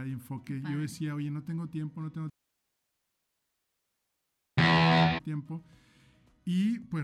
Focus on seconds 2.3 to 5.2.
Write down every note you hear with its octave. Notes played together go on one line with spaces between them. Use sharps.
E2